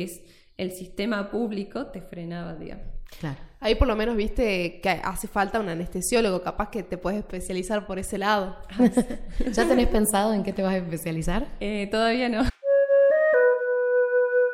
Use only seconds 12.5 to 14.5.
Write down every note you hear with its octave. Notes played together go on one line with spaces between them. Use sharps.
C#5
C#5
D#5
B4
B4